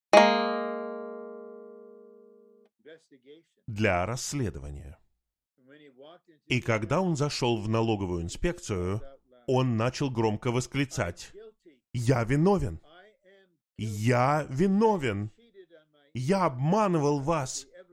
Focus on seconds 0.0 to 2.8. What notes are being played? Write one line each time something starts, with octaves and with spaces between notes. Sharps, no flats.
G#3 A#3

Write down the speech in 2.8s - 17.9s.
для расследования. И когда он зашел в налоговую инспекцию, он начал громко восклицать, «Я виновен! Я виновен! Я обманывал вас